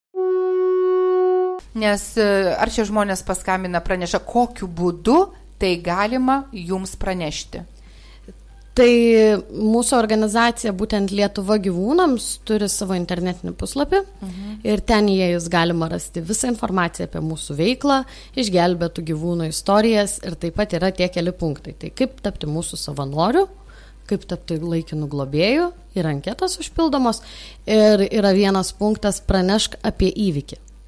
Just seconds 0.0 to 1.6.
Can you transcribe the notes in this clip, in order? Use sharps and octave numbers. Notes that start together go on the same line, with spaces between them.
F#4